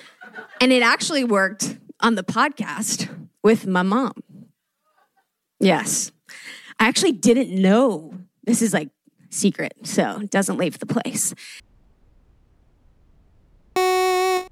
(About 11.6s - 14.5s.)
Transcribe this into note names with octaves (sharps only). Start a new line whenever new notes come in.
F#4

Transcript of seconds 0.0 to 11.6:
And it actually worked on the podcast with my mom. Yes. I actually didn't know. This is like secret, so doesn't leave the place